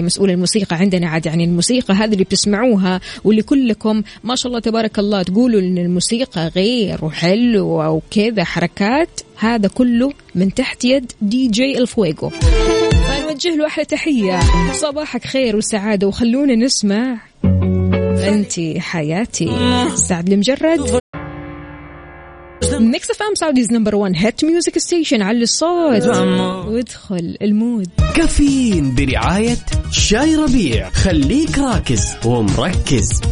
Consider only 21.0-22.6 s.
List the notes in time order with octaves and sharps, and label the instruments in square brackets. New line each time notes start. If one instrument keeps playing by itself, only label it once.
[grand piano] D#1 A#1 D#2 A#2 D3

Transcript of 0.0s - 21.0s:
مسؤول الموسيقى عندنا عاد. يعني الموسيقى هذه اللي بتسمعوها واللي كلكم ما شاء الله تبارك الله تقولوا إن الموسيقى غير وحلوة وكذا حركات. هذا كله من تحت يد دي جي الفويجو فنوجه له أحلى تحية. صباحك خير وسعادة وخلونا نسمع أنت حياتي. سعد المجرد